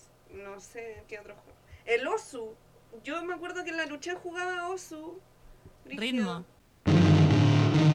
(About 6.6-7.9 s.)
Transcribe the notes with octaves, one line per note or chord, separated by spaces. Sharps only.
G2 D3 D#3
F3
D#3
A2 D3
D3 D#3